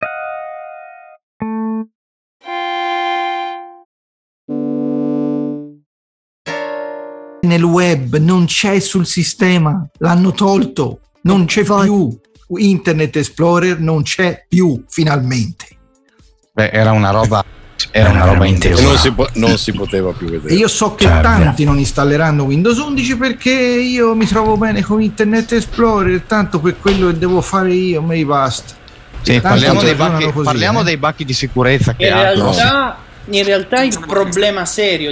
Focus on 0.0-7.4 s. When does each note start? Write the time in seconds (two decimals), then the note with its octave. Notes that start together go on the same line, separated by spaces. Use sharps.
0.03 D#5 F5 F#5
1.42 A3
2.45 F4 G5
4.49 D3 B3
6.46 D4 F4 A#4 C#5 E5